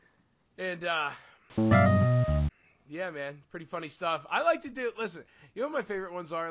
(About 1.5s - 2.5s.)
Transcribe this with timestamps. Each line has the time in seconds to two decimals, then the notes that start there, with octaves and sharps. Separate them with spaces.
1.58 A2
1.71 G2 B2 F#3 D5 E5 F5
1.86 D#5
2.01 B2
2.28 D2